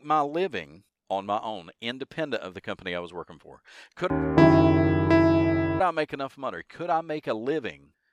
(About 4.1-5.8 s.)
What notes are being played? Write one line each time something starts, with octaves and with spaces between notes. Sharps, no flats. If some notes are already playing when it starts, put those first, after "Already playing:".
Already playing: D#2 D#3 C#4
F#1 F#2 D#3 E4
E4